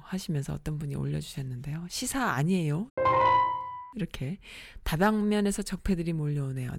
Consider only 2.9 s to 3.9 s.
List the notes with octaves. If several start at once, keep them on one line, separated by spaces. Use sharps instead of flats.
C5
C6
A#5
B5